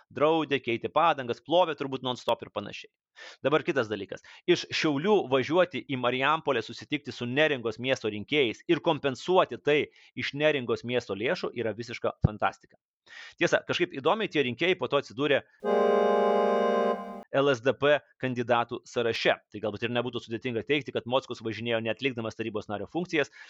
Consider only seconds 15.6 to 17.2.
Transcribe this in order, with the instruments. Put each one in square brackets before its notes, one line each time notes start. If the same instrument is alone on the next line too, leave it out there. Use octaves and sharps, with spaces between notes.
[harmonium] G3 G#3 A#3 G#4 C5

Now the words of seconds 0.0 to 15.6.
Draudė, keitė padangas, plovė turbūt non-stop ir panašiai. Dabar kitas dalykas. Iš Šiaulių važiuoti į Marijampolę susitikti su Neringos miesto rinkėjais ir kompensuoti tai iš Neringos miesto lėšų yra visiška fantastika. Tiesa, kažkaip įdomiai tie rinkėjai po to atsidūrė